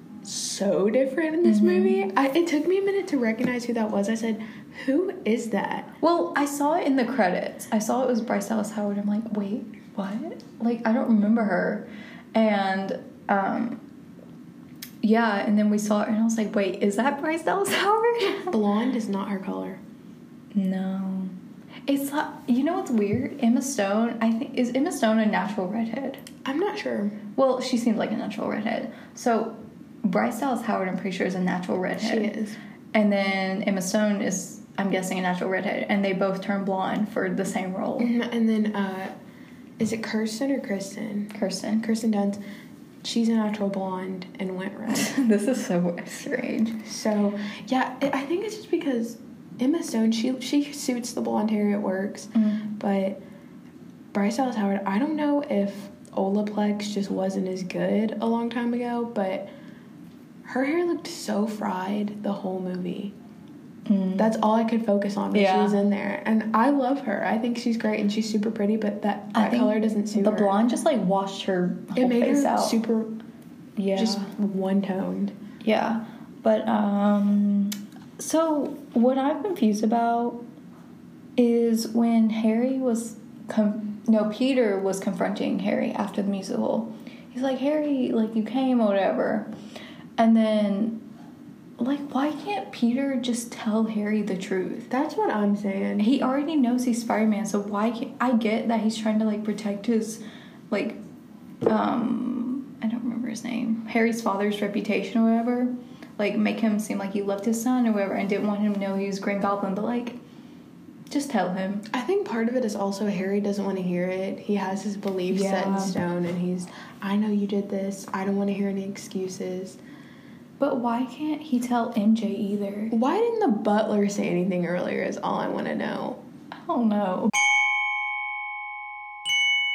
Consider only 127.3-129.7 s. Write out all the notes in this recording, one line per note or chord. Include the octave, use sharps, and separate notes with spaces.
G#5 C6 C#7 D7 G7
C#7 F#7